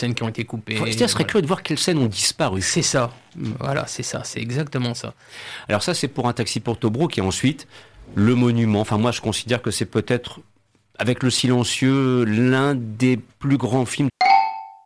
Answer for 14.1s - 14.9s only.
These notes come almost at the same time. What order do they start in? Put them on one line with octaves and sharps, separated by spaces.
F#5 G5 A5